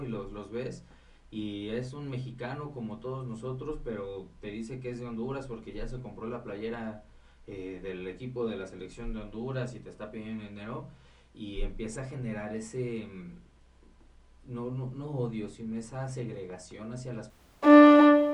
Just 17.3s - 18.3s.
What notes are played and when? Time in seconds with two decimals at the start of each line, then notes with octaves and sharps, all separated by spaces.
17.65 D4